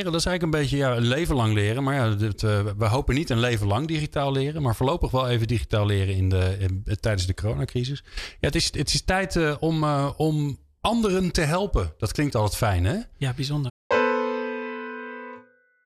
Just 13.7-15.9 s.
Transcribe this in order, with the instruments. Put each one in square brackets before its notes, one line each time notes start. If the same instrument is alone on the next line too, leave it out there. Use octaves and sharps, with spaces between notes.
[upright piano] B3 A4 B4 C5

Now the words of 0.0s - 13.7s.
Dat is eigenlijk een beetje ja, een leven lang leren. Maar ja, dit, uh, we hopen niet een leven lang digitaal leren. Maar voorlopig wel even digitaal leren in de, in, tijdens de coronacrisis. Ja, het, is, het is tijd om, om anderen te helpen. Dat klinkt altijd fijn, hè? Ja, bijzonder.